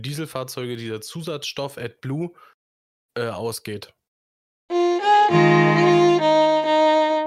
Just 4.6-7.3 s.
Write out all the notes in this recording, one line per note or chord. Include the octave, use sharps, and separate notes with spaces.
F4
G#4
D#3 G#3 F4
F4
D#4
D#4